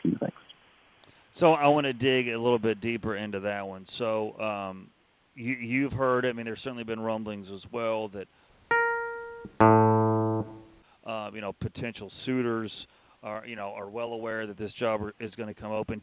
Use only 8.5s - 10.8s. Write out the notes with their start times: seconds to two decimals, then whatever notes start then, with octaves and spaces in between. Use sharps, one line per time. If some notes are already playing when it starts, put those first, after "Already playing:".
8.71 A#4
9.60 A2